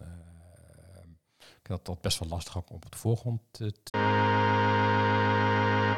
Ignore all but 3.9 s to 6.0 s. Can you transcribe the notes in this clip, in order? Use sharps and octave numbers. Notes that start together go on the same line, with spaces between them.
G#2 C4 A#4